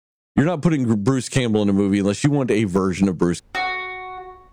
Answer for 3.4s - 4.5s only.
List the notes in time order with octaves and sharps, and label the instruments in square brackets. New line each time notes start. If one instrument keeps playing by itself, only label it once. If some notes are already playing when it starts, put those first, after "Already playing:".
[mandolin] F#4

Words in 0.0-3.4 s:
You're not putting Bruce Campbell in a movie unless you want a version of Bruce